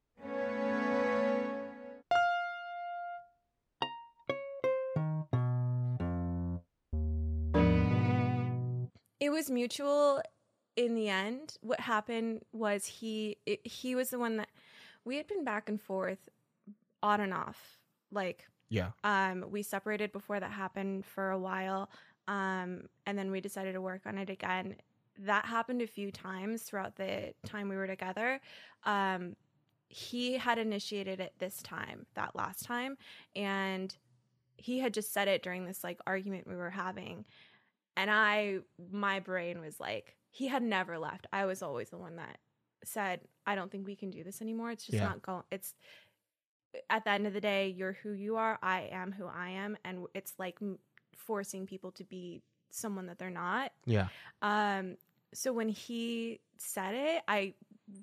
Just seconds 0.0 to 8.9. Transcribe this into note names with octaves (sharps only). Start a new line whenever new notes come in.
A3 B3 C#4 B4 C#5
F5 F6
A#5
C#5
C5
D#3
B2
F2
D#2
G#2 F3 B3 D4 A#4
B2